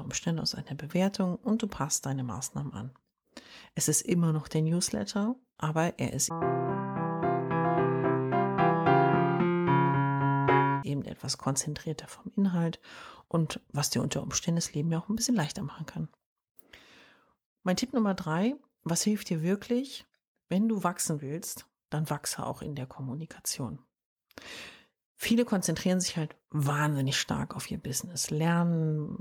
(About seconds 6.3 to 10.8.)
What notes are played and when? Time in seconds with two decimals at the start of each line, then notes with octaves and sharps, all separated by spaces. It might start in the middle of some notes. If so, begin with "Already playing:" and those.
Already playing: E3
6.42 C3 F4
6.69 G3
6.96 E3
7.23 C3 F4
7.51 E3
7.64 F4
7.77 C3
8.04 C3 E4
8.32 G3 F4
8.58 E3 F4 G4
8.86 C#3 F4 G4
9.13 F3
9.40 F3
9.67 C#3
9.94 C#3
10.21 C#3
10.48 C#3 F#4 G#4